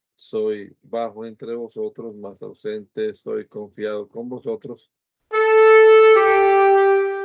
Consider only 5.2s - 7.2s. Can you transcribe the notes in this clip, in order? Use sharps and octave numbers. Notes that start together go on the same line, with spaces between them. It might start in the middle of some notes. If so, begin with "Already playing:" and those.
A4
G4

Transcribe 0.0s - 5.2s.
soy bajo entre vosotros, más ausente estoy confiado con vosotros.